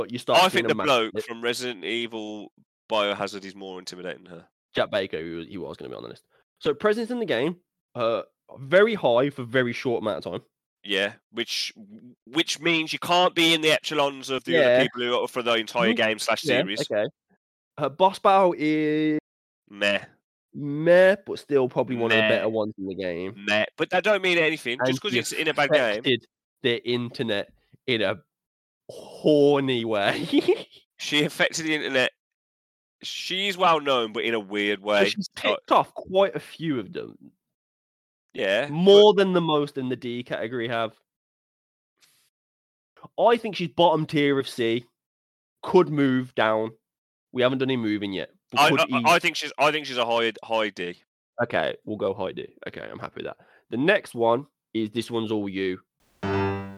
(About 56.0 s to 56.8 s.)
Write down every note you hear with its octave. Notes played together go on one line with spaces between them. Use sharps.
G2
G2